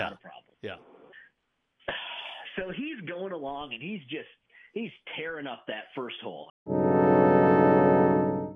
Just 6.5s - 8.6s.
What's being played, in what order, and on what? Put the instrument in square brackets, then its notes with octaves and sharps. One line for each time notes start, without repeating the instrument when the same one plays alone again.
[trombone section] B1 G2 C#3 F#3 D#4 A4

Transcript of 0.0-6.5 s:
not a problem. yeah. So he's going along and he's just he's tearing up that first hole.